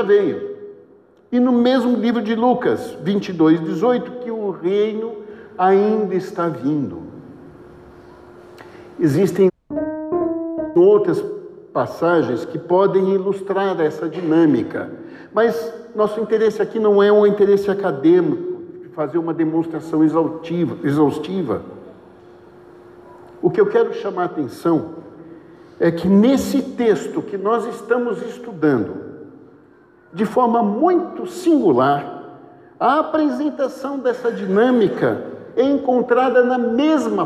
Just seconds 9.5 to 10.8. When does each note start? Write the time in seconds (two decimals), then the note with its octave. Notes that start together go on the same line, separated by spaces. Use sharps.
9.70 D4
9.76 D#4
10.12 F4
10.21 E4
10.58 D#4